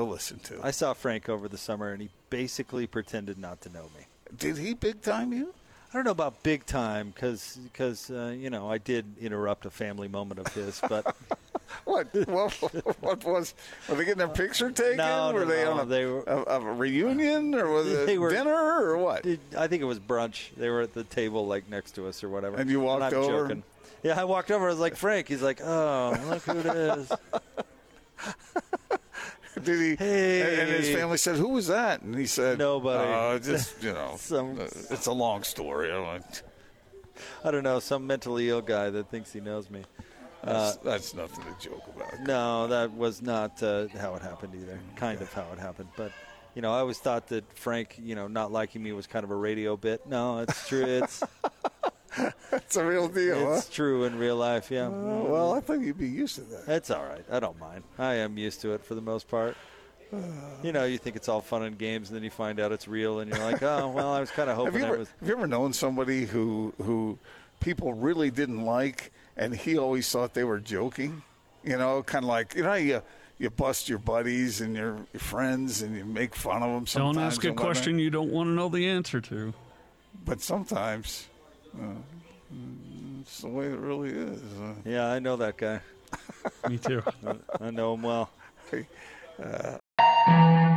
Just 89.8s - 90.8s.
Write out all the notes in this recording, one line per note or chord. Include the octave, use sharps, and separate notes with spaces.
A#5
E3